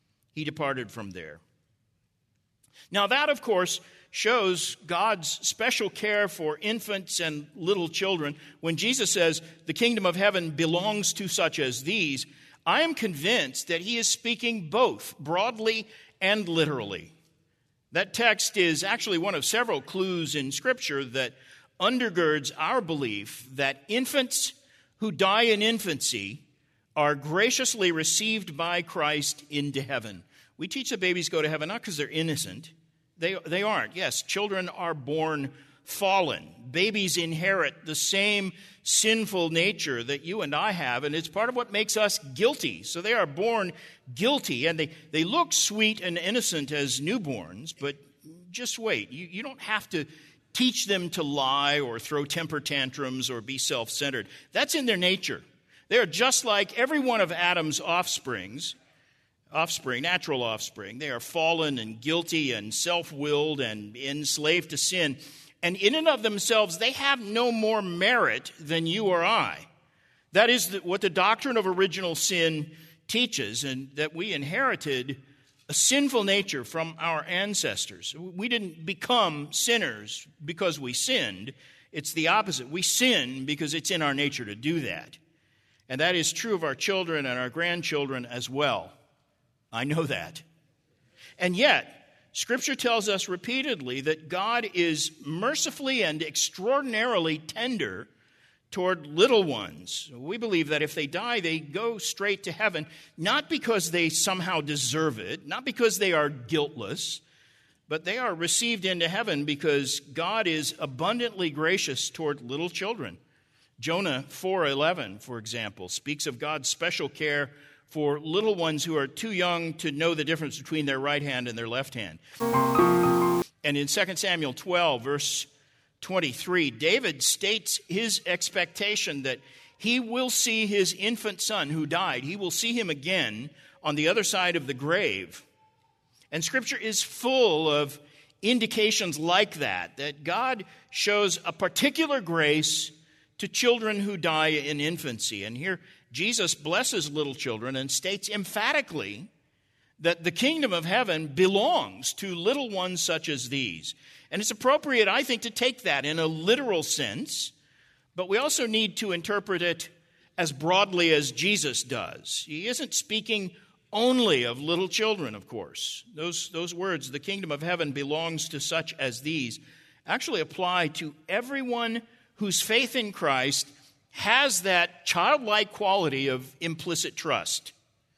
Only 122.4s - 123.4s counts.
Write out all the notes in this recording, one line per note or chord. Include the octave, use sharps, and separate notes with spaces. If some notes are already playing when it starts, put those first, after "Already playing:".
Already playing: C3 A#3 C#6
C3 C6
D#6
F3 C#6
C3 D#6
C6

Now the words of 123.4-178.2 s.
And in 2 Samuel 12, verse 23, David states his expectation that he will see his infant son who died, he will see him again on the other side of the grave. And scripture is full of indications like that, that God shows a particular grace to children who die in infancy. And here Jesus blesses little children and states emphatically that the kingdom of heaven belongs to little ones such as these. And it's appropriate, I think, to take that in a literal sense, but we also need to interpret it as broadly as Jesus does. He isn't speaking only of little children, of course. Those, those words, the kingdom of heaven belongs to such as these, actually apply to everyone whose faith in Christ has that childlike quality of implicit trust.